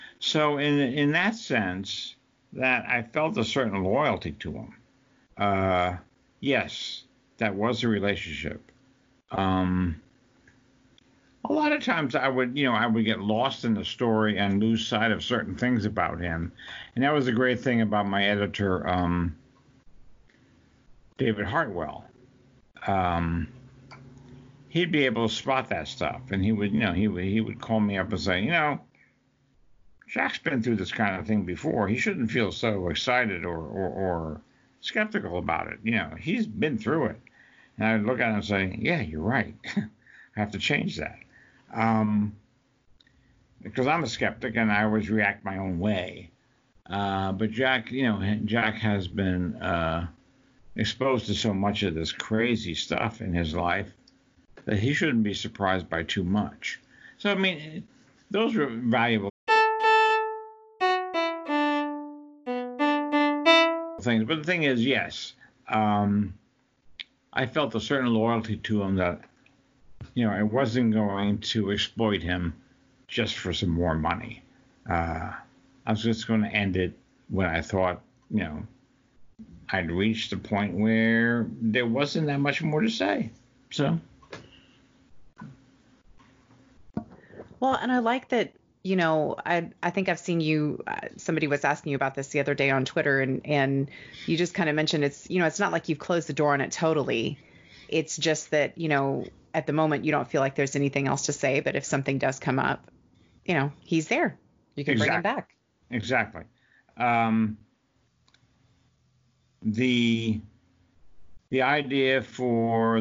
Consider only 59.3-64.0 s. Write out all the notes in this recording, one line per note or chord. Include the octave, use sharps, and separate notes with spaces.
A4
A4
F#4
E4
D4
B3
D4
D4
E4